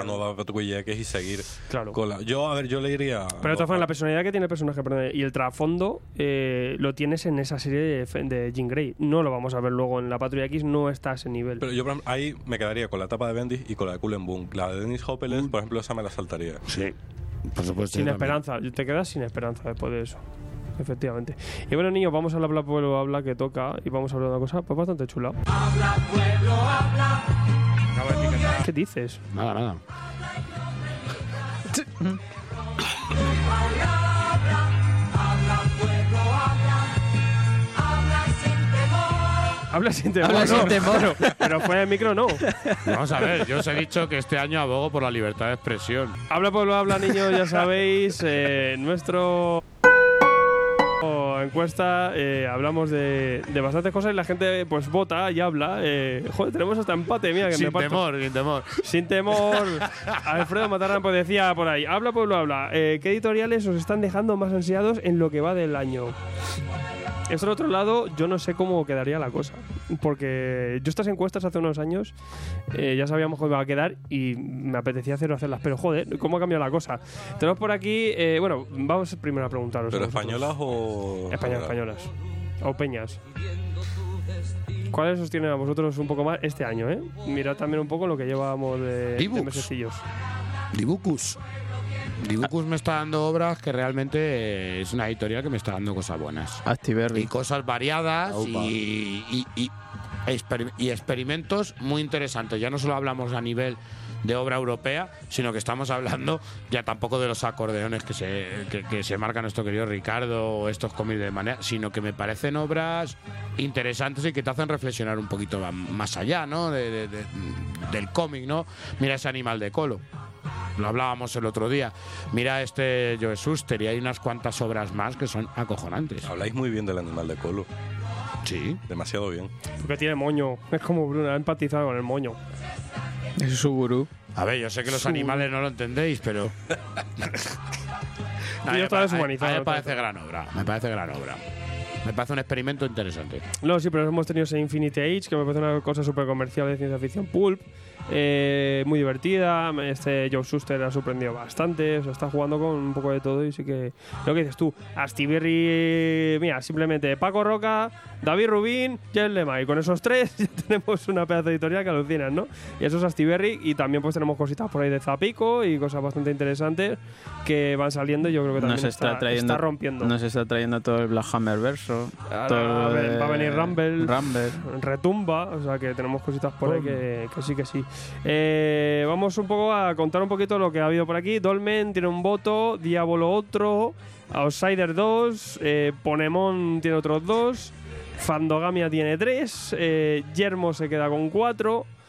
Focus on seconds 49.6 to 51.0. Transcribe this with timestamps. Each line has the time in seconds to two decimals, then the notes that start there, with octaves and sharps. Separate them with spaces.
49.84 B4
50.21 C#6
50.79 B5